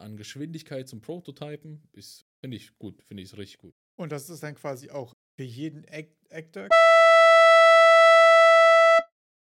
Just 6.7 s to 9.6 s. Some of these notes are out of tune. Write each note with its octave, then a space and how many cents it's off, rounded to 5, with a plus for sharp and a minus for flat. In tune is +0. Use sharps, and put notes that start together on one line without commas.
E5 +5